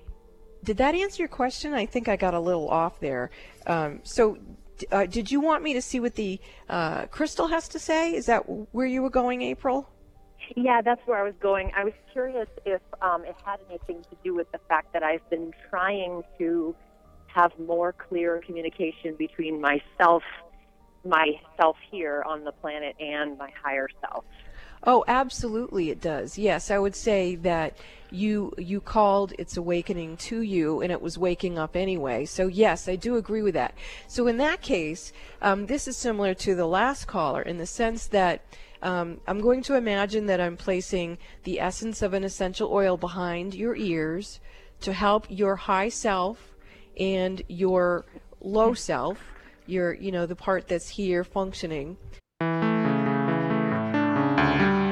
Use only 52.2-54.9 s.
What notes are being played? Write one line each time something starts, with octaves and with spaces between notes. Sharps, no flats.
E3
A3
C#3
C#3
E3
A3
A2
D4
C#3
D2
G3